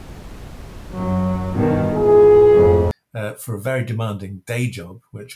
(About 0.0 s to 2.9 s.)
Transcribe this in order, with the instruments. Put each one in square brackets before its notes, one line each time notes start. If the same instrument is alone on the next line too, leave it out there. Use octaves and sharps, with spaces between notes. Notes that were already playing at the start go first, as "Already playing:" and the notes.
[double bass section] F#2 F#3
G2 B2 D#3
[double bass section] G#2 [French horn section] E3 F4 G#4
[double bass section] F2 A2